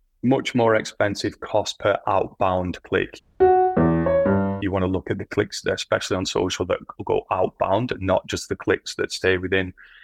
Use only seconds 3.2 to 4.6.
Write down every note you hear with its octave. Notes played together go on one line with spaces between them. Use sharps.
F#4
E2
C#5
G2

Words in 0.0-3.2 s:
much more expensive cost per outbound click.